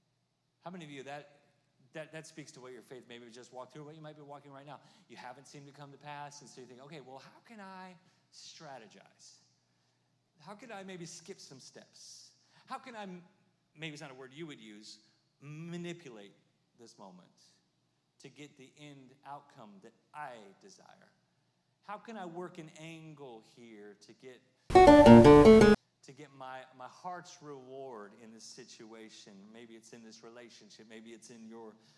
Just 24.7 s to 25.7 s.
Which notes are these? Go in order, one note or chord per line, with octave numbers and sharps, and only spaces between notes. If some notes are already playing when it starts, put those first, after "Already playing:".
F#4
D4
A#2
D3
A3
G#3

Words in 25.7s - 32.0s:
to get my, my heart's reward in this situation? Maybe it's in this relationship, maybe it's in your